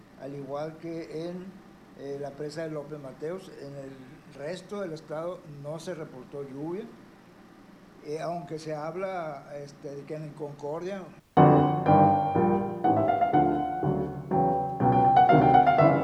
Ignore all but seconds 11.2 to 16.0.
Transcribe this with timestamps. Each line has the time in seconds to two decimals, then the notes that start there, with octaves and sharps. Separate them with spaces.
11.37 G1 F2 D3 F#3 F#5
11.86 G1 G2 D#3 G5
12.35 A#1 A#2 G3
12.84 A1 G#2 E3 F#5
12.97 E5
13.08 F5
13.21 F5
13.33 D2 D3 F3 F#5
13.83 D2 C#3 F#3
14.31 E2 C#3 F#3 G5
14.80 C#2 B2 F#3 G5
14.92 G5
15.05 G5
15.16 F#5
15.29 D2 C3 D#3 F#3 F5
15.42 G5
15.54 F#5
15.67 F5
15.78 G1 C#3 E3 E5